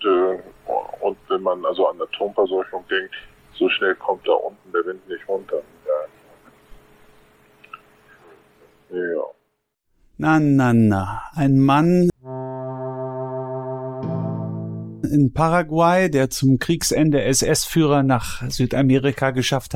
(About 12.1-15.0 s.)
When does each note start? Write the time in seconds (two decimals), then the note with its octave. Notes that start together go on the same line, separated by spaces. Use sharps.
12.18 C3
14.03 A2 E3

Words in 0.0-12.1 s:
äh, und wenn man also an Atomverseuchung denkt, so schnell kommt da unten der Wind nicht runter. Ja. Na, na, na. Ein Mann